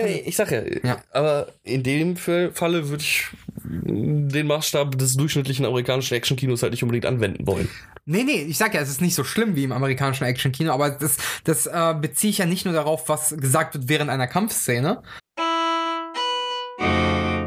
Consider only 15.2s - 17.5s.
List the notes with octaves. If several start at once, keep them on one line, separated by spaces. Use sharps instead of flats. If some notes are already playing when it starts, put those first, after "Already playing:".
E4
B4
F2 C#3 A3 D#4 F#4 D6